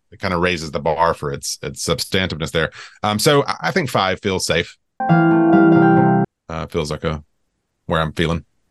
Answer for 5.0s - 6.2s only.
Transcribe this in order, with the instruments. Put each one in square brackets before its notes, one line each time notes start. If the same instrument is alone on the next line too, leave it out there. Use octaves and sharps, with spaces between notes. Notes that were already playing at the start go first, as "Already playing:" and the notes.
Already playing: [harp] A3 C4 G5
E3 F5
A3
G3 F5
C3 F5
G5
C3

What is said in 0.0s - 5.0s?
It kind of raises the bar for its its substantiveness there. Um, so I think five feels safe.